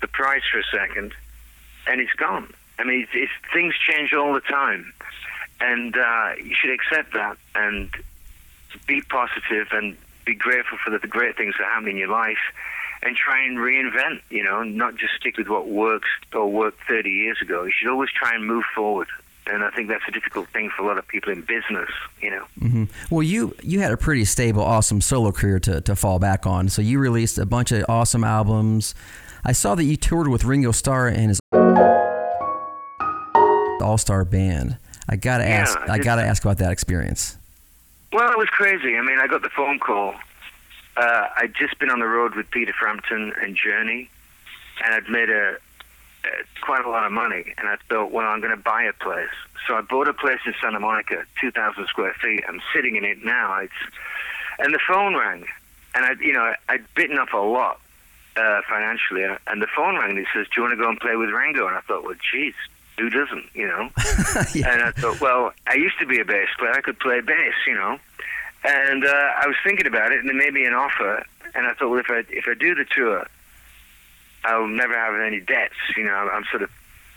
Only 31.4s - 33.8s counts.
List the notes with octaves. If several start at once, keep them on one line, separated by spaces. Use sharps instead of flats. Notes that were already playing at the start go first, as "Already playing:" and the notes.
F#3 A#3 F#4 C5 D#5
B4 C5 D#5 F5 G#5
C#6
D#6
F#4 G#4 A#5